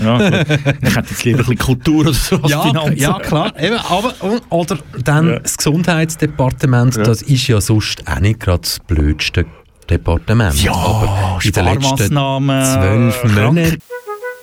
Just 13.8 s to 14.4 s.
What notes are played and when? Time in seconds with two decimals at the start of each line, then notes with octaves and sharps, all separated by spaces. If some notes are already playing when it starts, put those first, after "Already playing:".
13.89 B4
14.06 G#4
14.21 B4